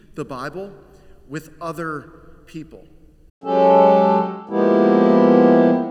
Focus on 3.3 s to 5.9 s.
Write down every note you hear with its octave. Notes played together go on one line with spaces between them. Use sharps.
F#3 G#3 C#4 G4 A4
F3 G#3 A#3 B3 E4 G4